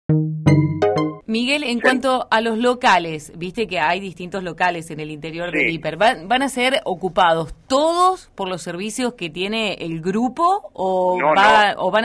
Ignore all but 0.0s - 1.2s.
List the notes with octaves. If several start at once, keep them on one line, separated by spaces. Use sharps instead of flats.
D#3
G2 D3 E3 D#4 B5 C7
G#4 C5 D#5 F#5
D#3 C6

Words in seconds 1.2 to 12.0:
Miguel, en cuanto a los locales, viste que hay distintos locales en el interior del hiper, ¿van, ¿van a ser ocupados todos por los servicios que tiene el grupo o, va, o van